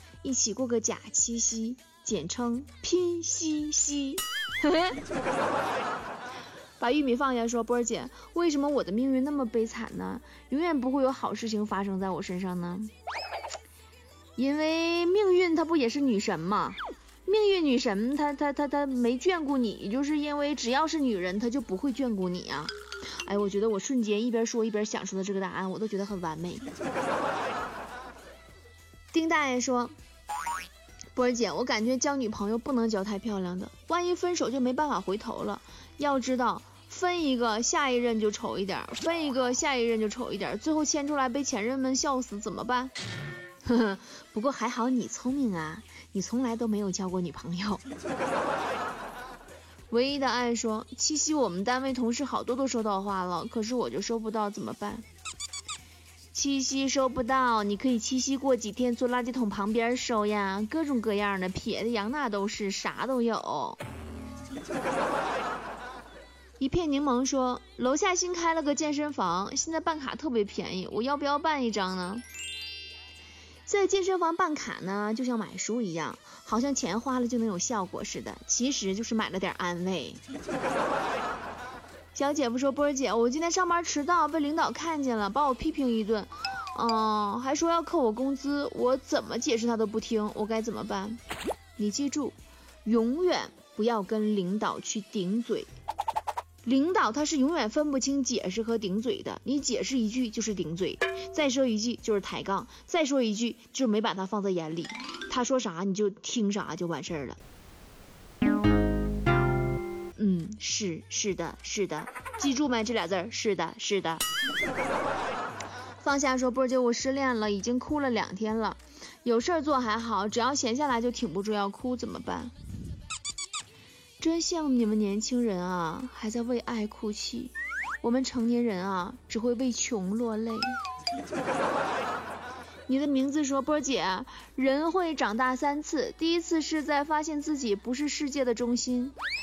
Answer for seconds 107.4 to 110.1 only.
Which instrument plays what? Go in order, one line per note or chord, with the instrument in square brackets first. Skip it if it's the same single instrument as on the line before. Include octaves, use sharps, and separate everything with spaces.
[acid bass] G#3 [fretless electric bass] B3 D4
[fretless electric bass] G#1 G#2 [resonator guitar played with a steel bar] D#4
[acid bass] C3 [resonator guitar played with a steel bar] G3 F4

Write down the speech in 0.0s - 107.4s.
一起过个假七夕，简称拼夕夕。把玉米放下，说波儿姐，为什么我的命运那么悲惨呢？永远不会有好事情发生在我身上呢？因为命运它不也是女神吗？命运女神她她她她没眷顾你，就是因为只要是女人，她就不会眷顾你啊！哎，我觉得我瞬间一边说一边想出的这个答案，我都觉得很完美。丁大爷说。波儿姐，我感觉交女朋友不能交太漂亮的，万一分手就没办法回头了。要知道，分一个下一任就丑一点，分一个下一任就丑一点，最后牵出来被前任们笑死怎么办？呵呵，不过还好你聪明啊，你从来都没有交过女朋友。唯一的爱说，七夕我们单位同事好多都收到花了，可是我就收不到，怎么办？七夕收不到，你可以七夕过几天坐垃圾桶旁边收呀，各种各样的撇的羊那都是，啥都有。一片柠檬说，楼下新开了个健身房，现在办卡特别便宜，我要不要办一张呢？在健身房办卡呢，就像买书一样，好像钱花了就能有效果似的，其实就是买了点安慰。小姐夫说：“波儿姐，我今天上班迟到，被领导看见了，把我批评一顿，嗯，还说要扣我工资，我怎么解释他都不听，我该怎么办？你记住，永远不要跟领导去顶嘴，领导他是永远分不清解释和顶嘴的，你解释一句就是顶嘴，再说一句就是抬杠，再说一句就是没把他放在眼里。”他说啥你就听啥就完事儿了。